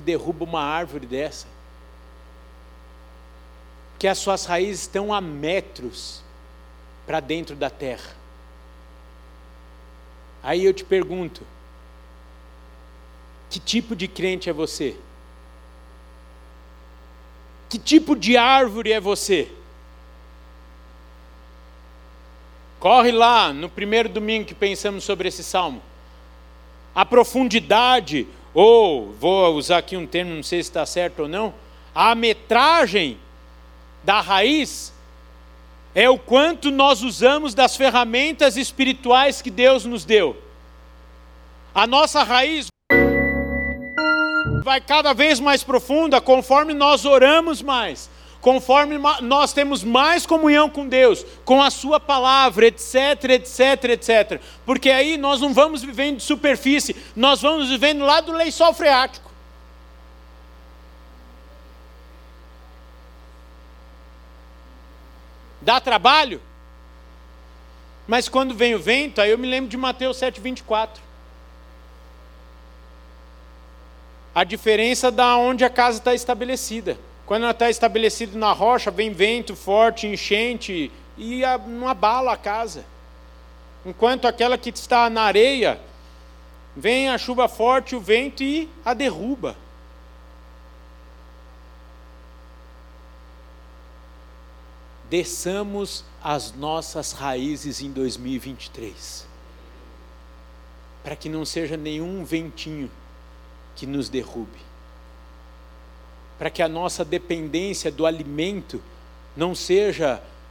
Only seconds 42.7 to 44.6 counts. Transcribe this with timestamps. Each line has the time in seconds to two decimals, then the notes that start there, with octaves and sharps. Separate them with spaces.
42.90 C#2 B3 C#4 F4 A#4 C#5 B6
43.98 D#4 F6
44.45 D2 A#2 D3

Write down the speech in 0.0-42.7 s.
derruba uma árvore dessa. Que as suas raízes estão a metros para dentro da terra. Aí eu te pergunto: que tipo de crente é você? Que tipo de árvore é você? Corre lá no primeiro domingo que pensamos sobre esse salmo. A profundidade, ou vou usar aqui um termo, não sei se está certo ou não, a metragem da raiz é o quanto nós usamos das ferramentas espirituais que Deus nos deu. A nossa raiz